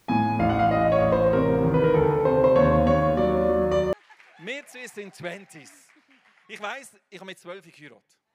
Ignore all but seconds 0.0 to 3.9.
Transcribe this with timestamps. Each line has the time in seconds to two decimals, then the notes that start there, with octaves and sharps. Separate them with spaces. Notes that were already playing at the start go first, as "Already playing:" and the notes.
0.08 A2 G#5
0.39 A1 F5
0.49 F#5
0.59 F5
0.70 A1 D#5
0.92 C#5
1.01 A1
1.12 C5
1.33 C3 A#4
1.64 D#3
1.74 B4
1.84 A#4
1.94 D2 A4
2.25 C3 C5
2.44 C5
2.56 D#2 C#5
2.86 D#2 C#5
3.17 F#3 D5
3.49 F#3
3.71 D5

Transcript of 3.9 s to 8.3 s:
Wir zwei sind 20s. Ich weiß, ich habe mit 12 geheiratet.